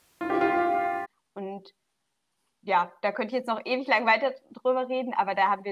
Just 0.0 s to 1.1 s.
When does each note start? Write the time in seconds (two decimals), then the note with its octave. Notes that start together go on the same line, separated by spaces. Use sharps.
0.21 F4
0.30 G4
0.41 F4